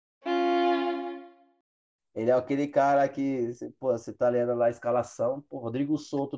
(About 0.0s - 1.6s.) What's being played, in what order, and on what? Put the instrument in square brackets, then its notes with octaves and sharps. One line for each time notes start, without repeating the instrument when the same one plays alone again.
[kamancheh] C#4 F4